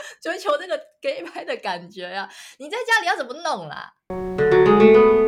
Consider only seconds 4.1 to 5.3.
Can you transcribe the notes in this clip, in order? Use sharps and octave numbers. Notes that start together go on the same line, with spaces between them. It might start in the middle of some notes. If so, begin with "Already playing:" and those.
Already playing: F#3
D3
F#3
G#3
A3
B3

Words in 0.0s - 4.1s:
追求那个 gay 掰的感觉呀、啊。你在家里要怎么弄啦？